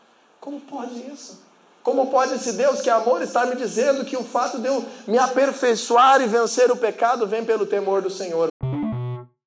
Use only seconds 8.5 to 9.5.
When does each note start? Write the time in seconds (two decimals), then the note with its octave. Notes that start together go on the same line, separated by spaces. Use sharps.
8.63 C3
8.73 D4
8.82 A3
8.92 B2